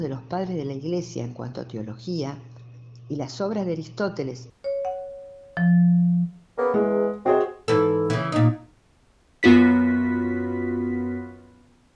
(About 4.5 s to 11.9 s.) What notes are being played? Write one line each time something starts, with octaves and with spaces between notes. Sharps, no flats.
C#5
F#5
F3
C#3 A#3 B3
E2 G#3
C3 G#3 C4 F#4 G#4 C5
G#2 E3 A4
C#3 E3
A#2 D#4
F#2 B3 F4 F#4 B6